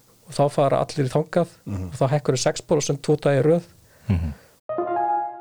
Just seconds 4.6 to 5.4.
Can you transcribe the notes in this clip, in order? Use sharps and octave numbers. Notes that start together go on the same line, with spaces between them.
D#5
F4
F5
G#5